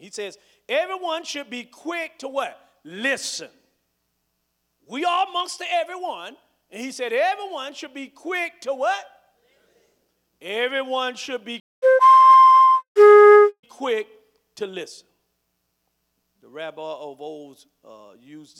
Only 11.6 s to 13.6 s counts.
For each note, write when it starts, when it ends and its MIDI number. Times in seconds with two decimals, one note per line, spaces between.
11.83 11.97 72
12.00 12.75 84
12.97 13.44 68